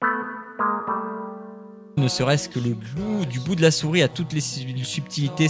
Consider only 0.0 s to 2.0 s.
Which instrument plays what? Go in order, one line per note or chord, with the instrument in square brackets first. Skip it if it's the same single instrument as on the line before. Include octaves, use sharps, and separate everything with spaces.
[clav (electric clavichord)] A3 B3
G#3 A#3
G3 A3